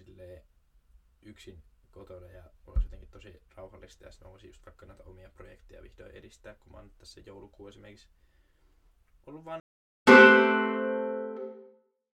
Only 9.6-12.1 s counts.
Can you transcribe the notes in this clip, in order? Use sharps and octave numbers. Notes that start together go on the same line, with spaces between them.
A3 C4 G4 B4 C5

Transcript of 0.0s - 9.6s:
silleen yksin kotona ja olisi jotenkin tosi rauhallista ja sitten mä voisin just vaikka näitä omia projekteja vihdoin edistää, kun mä oon tässä joulukuun esimerkiksi ollut vaan